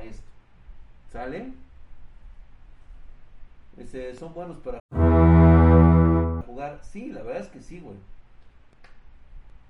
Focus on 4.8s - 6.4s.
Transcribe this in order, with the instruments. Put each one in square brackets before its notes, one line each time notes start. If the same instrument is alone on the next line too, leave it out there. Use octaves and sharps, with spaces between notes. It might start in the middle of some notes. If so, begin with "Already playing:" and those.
[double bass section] E2 E3